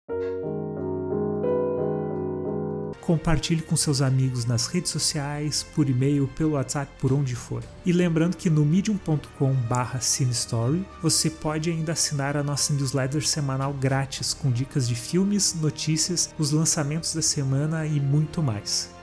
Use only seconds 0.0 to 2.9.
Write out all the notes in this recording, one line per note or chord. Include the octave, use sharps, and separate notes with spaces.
F#2 A#4
D#3 G#3
F#2
D#3 G#3
F#2 B4
D#3 G#3
F#2
D#3 G#3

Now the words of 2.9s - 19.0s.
Compartilhe com seus amigos nas redes sociais, por e-mail, pelo WhatsApp, por onde for. E lembrando que no medium.com/cinestory você pode ainda assinar a nossa newsletter semanal grátis com dicas de filmes, notícias, os lançamentos da semana e muito mais.